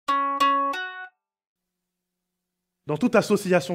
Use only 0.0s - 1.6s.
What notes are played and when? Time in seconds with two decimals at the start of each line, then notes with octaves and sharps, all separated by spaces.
0.08 C#4
0.40 C#4
0.73 F#4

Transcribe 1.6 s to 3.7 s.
Dans toute association